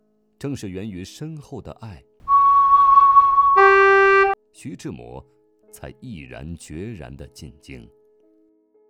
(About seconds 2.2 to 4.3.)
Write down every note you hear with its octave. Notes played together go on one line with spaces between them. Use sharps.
C#6
G4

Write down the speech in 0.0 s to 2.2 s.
正是源于深厚的爱，